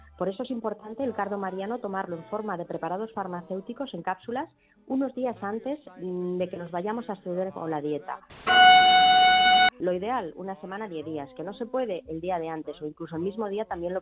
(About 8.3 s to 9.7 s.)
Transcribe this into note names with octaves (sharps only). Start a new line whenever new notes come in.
F#5